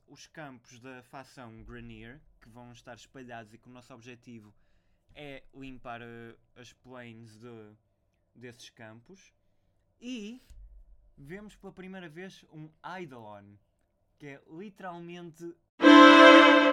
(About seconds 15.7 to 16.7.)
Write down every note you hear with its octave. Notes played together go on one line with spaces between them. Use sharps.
D4 E4 C5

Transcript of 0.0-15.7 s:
os campos da facção Grenier, que vão estar espalhados e que o nosso objetivo é limpar eh, as planes de, desses campos. E vemos pela primeira vez um Eidolon, que é literalmente